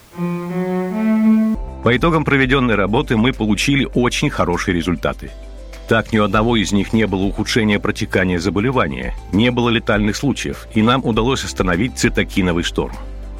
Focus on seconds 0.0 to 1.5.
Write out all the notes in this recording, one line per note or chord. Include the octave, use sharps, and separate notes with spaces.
F3
F#3
A3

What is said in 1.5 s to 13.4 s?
По итогам проведенной работы мы получили очень хорошие результаты. Так, ни у одного из них не было ухудшения протекания заболевания, не было летальных случаев, и нам удалось остановить цитокиновый шторм–